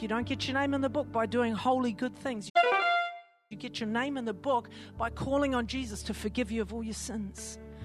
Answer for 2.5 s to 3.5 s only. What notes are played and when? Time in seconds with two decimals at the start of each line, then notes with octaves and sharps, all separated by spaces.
2.55 F5
2.64 B4
2.72 G4
2.80 F5